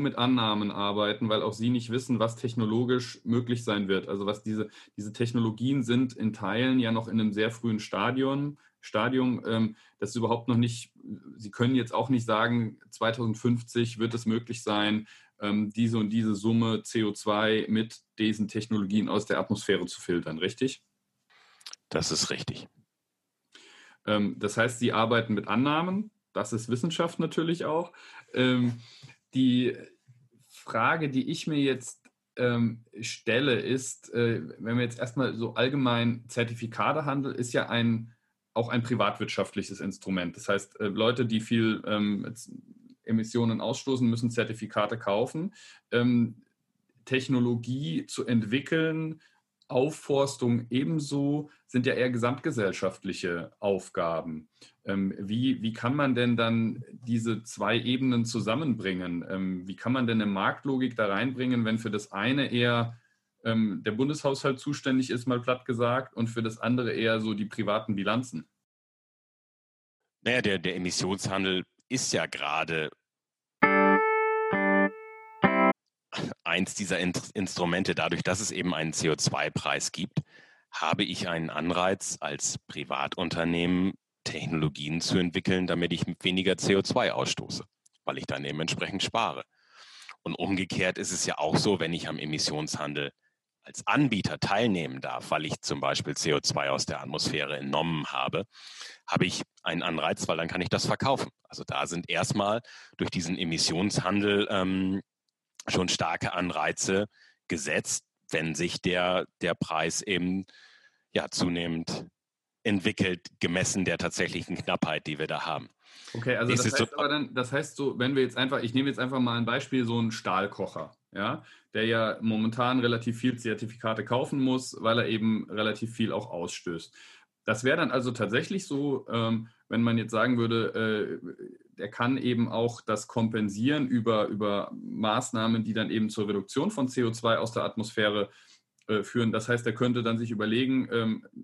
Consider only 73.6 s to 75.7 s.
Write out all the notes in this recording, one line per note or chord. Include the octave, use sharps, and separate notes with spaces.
G3 D4 A4
G3 D4
G3 C4 E4